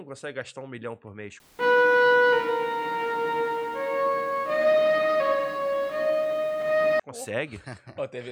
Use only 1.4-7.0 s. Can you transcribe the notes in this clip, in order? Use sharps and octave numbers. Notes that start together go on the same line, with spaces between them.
B4
A#4
C#5
D#5
C#5
D#5
D#5